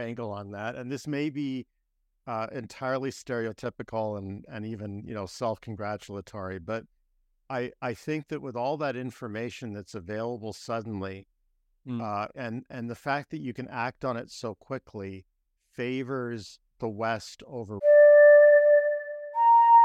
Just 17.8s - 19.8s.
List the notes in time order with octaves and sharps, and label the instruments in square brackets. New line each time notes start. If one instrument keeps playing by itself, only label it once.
[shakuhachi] D5
A#5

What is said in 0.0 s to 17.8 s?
angle on that, and this may be uh, entirely stereotypical and and even you know self congratulatory, but I I think that with all that information that's available suddenly, Mm. Uh, and and the fact that you can act on it so quickly favors the West over